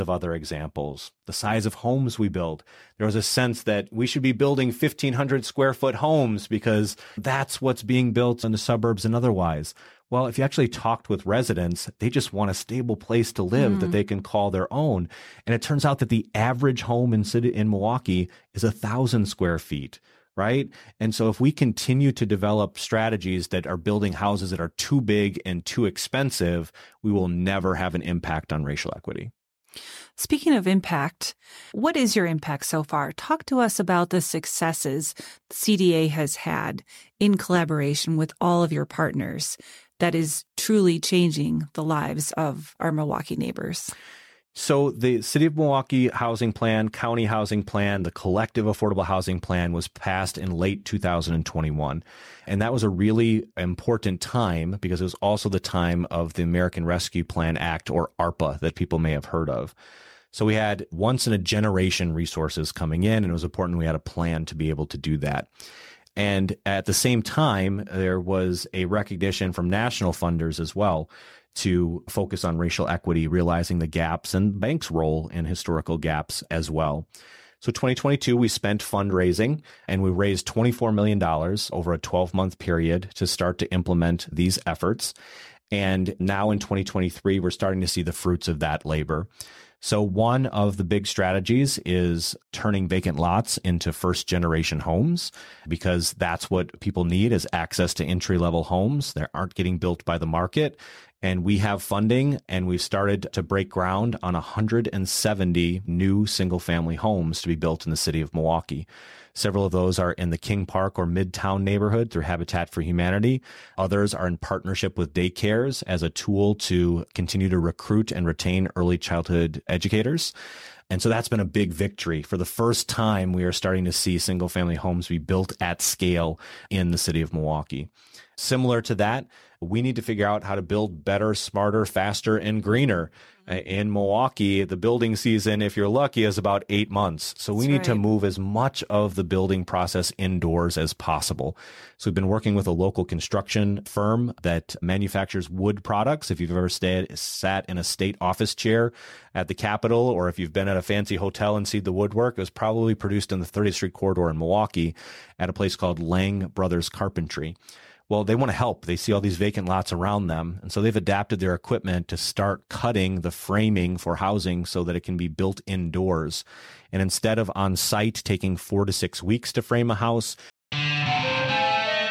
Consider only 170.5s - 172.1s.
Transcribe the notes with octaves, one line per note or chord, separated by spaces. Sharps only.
D3
C3 D4 F#5
C5
A3 G#5
D#5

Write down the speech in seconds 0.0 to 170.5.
of other examples. The size of homes we build. There was a sense that we should be building 1500 square foot homes because that's what's being built in the suburbs and otherwise. Well, if you actually talked with residents, they just want a stable place to live mm. that they can call their own. And it turns out that the average home in city in Milwaukee is a thousand square feet right? And so if we continue to develop strategies that are building houses that are too big and too expensive, we will never have an impact on racial equity. Speaking of impact, what is your impact so far? Talk to us about the successes CDA has had in collaboration with all of your partners that is truly changing the lives of our Milwaukee neighbors. So the City of Milwaukee Housing Plan, County Housing Plan, the Collective Affordable Housing Plan was passed in late 2021. And that was a really important time because it was also the time of the American Rescue Plan Act or ARPA that people may have heard of. So we had once in a generation resources coming in and it was important we had a plan to be able to do that. And at the same time, there was a recognition from national funders as well to focus on racial equity, realizing the gaps and banks' role in historical gaps as well. So 2022, we spent fundraising and we raised $24 million over a 12 month period to start to implement these efforts. And now in 2023, we're starting to see the fruits of that labor. So one of the big strategies is turning vacant lots into first generation homes because that's what people need is access to entry level homes. They aren't getting built by the market. And we have funding and we've started to break ground on 170 new single family homes to be built in the city of Milwaukee. Several of those are in the King Park or Midtown neighborhood through Habitat for Humanity. Others are in partnership with daycares as a tool to continue to recruit and retain early childhood educators. And so that's been a big victory. For the first time, we are starting to see single family homes be built at scale in the city of Milwaukee. Similar to that, we need to figure out how to build better, smarter, faster, and greener. Uh, in Milwaukee, the building season, if you're lucky, is about eight months. So we That's need right. to move as much of the building process indoors as possible. So we've been working with a local construction firm that manufactures wood products. If you've ever stayed, sat in a state office chair at the Capitol, or if you've been at a fancy hotel and seen the woodwork, it was probably produced in the 30th Street corridor in Milwaukee at a place called Lang Brothers Carpentry. Well, they want to help. They see all these vacant lots around them. And so they've adapted their equipment to start cutting the framing for housing so that it can be built indoors. And instead of on site taking four to six weeks to frame a house,